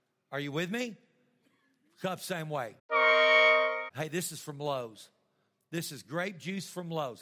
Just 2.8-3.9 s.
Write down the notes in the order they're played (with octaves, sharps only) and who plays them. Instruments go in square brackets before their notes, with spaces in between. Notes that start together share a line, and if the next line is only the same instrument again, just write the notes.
[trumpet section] C4 A#4 D#5 C#6